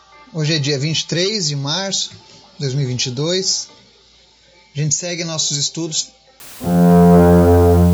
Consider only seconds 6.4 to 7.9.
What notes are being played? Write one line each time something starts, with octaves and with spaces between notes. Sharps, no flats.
F2